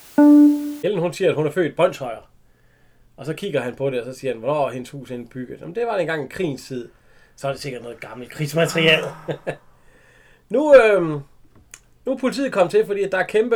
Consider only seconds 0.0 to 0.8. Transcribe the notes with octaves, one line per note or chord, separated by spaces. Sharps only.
D4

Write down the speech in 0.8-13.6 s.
Ellen, hun siger, at hun er født Brøndshøjer. Og så kigger han på det, og så siger han, hvornår er hendes hus egentlig bygget? Jamen, det var engang en krigens tid. Så er det sikkert noget gammelt krigsmateriel. nu, øh, nu er politiet kommet til, fordi at der er kæmpe...